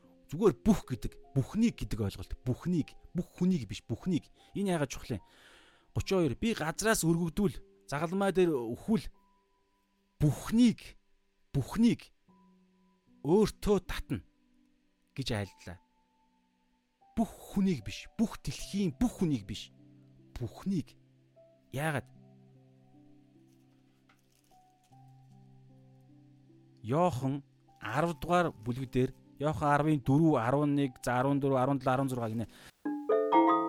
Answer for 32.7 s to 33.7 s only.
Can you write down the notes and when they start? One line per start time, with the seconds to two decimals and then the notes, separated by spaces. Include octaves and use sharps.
32.85 D4
33.09 A4 C5 E5
33.32 E4 C5 F5 G5 A#5 D6
33.47 F5 C6 D#6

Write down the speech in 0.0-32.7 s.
Зүгээр бүх гэдэг, бүхнийг гэдэг ойлголт. Бүхнийг, бүх хүнийг биш, бүхнийг. Энэ яагаад чухал юм? 32 би газраас өргөгдүүл загалмай дээр өхвөл бүхнийг бүхнийг өөртөө татна гэж айлдлаа. Бүх хүнийг биш, бүх дэлхийн бүх хүнийг биш. Бүхнийг. Яагаад? Йохан 10 дугаар бүлэг дээр Йохан 10-ын 4, 11, за 14, 17, 16 гинэ.